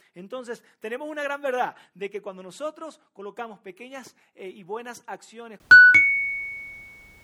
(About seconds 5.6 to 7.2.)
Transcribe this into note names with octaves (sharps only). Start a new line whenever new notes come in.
F#6
C#7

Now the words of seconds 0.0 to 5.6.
Entonces, tenemos una gran verdad de que cuando nosotros colocamos pequeñas eh, y buenas acciones